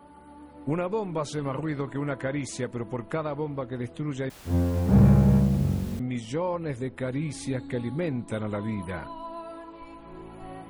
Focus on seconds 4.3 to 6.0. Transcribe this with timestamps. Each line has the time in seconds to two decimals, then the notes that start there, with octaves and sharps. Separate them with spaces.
4.49 F2
4.88 C#2 A2 C#3 G3 G#3
5.50 F#1